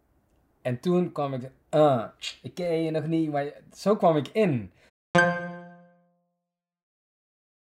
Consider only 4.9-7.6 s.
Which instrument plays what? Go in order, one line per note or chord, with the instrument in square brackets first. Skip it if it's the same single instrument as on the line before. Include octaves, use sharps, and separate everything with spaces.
[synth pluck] F3 G6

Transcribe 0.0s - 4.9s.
En toen kwam ik, ah, ik ken je nog niet, maar zo kwam ik in.